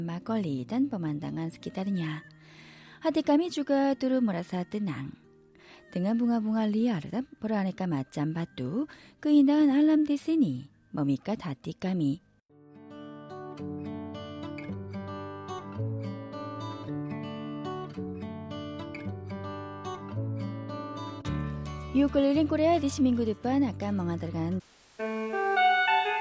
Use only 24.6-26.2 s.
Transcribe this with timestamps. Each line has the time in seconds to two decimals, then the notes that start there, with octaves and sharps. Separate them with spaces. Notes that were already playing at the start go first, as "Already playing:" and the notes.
24.99 A3
25.33 G4
25.57 F#5
25.87 A5
26.05 G#4